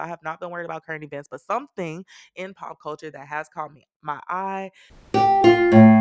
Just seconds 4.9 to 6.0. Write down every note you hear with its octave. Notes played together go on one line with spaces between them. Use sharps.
G4
F4
A2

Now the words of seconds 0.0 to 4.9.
I have not been worried about current events, but something in pop culture that has caught me my eye